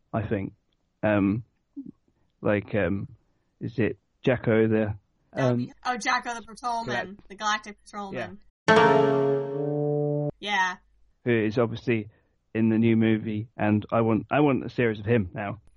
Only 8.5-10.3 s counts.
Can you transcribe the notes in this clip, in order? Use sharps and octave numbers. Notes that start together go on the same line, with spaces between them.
A3
C#3 A#3
D3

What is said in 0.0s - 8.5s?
I think, um, like um, is it Jaco the um, oh, Jaco the Patrolman, the Galactic Patrolman.